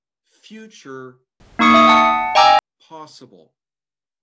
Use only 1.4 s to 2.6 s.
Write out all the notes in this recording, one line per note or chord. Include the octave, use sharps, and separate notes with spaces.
A#3 D#4 C#6 D#6 C#7
E5 D#6
F#5 A5
D#5 G5 G#5 A#5 D6 E6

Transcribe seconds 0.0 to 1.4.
future